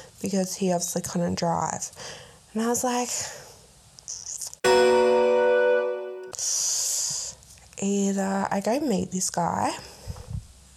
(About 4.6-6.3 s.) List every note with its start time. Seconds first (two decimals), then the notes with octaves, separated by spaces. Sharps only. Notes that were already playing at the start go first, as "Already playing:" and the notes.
4.65 A#3 D4 F#4 B4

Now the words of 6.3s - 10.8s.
either I go meet this guy